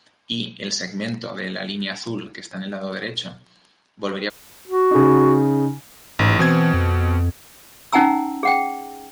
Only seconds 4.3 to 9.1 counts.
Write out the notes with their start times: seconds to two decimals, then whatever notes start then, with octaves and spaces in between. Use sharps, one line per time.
4.68 F#4
4.91 C#3 D#4
6.19 A1 G#2
6.39 B2 E3 C4 G#6
6.74 F2
7.93 C#4 D#4 F#5 G#5 A#5 E6
8.43 G#4 F#5 G5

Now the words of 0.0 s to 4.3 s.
y el segmento de la línea azul que está en el lado derecho, volvería